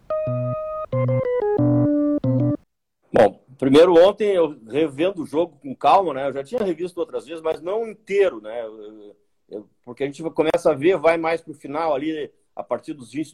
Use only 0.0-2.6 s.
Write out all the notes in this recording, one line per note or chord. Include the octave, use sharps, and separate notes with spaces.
D#5
B2
B2 C5
C5
B4
G#4
B2 D4
B2 C4
D4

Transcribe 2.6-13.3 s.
Bom, primeiro ontem eu revendo o jogo com calma, né? Eu já tinha revisto outras vezes, mas não inteiro, né? Porque a gente começa a ver, vai mais pro final ali, a partir dos 20